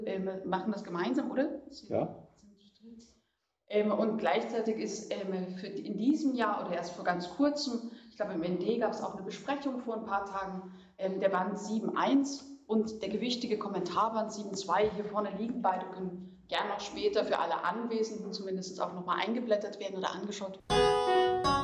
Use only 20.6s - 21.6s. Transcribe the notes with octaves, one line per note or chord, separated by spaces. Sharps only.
B3 G#4
F#4
C#4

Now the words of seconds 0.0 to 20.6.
ähm, machen das gemeinsam, oder? Ja. Ähm, und gleichzeitig ist ähm, für in diesem Jahr oder erst vor ganz kurzem, ich glaube im ND gab es auch eine Besprechung vor ein paar Tagen, ähm, der Band 7.1 und der gewichtige Kommentarband 7.2 hier vorne liegen. Beide können gerne auch später für alle Anwesenden zumindest auch nochmal eingeblättert werden oder angeschaut